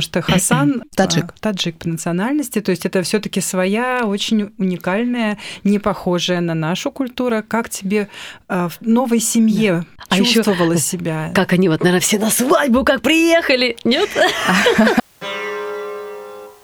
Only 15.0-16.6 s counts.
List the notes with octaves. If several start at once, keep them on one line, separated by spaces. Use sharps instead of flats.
G#2 G3